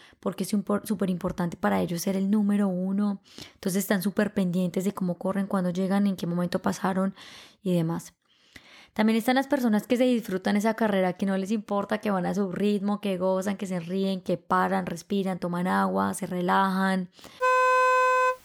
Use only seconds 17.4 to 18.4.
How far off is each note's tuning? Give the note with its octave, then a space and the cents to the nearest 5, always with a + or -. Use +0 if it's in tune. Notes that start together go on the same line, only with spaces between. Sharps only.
C5 -45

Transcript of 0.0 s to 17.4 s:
porque es súper importante para ellos ser el número uno. Entonces están súper pendientes de cómo corren, cuando llegan, en qué momento pasaron y demás. También están las personas que se disfrutan esa carrera, que no les importa, que van a su ritmo, que gozan, que se ríen, que paran, respiran, toman agua, se relajan,